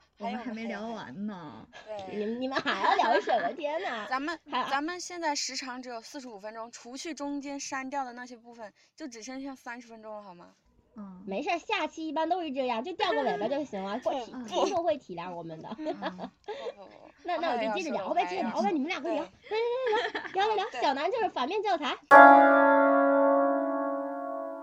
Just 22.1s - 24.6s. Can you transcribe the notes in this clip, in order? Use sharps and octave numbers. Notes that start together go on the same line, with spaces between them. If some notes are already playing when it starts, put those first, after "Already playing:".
C#4 D4 E4 F5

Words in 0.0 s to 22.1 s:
我们有还没聊。完呢。对，你们你们还要聊什么？天呐！咱们咱们现在时长只有四十五分钟，除去中间删掉的那些部分，就只剩下三十分钟了，好吗？嗯，没事儿，下期一般都是这样，就掉个尾巴就行了，会体嗯听众会体谅我们的。那那我就接着聊，我呗，接着聊，呗，你们俩快聊，来来来聊聊聊，小南就是反面教材。